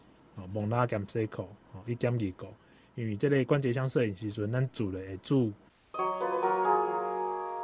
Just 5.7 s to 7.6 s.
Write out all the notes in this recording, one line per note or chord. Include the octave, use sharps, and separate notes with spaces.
F#3 C#5 D#5
A#3 F4 B4
B4
F#3 A#4
A#3 F4 G#4
F#3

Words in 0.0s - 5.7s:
哦，蒙拉兼塞口，哦，一兼二个，因为这个关节腔摄影时阵，咱做了会做。